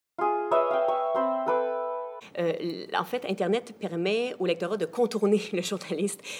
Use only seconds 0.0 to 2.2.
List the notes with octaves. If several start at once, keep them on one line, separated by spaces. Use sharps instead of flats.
F4 G#4
B4 C#5 D#5 E5
F5 G5
E5 C#6
C4 C5 B5
A4 B4 D6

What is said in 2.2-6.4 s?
Euh, en fait, Internet permet au lectorat de contourner le journaliste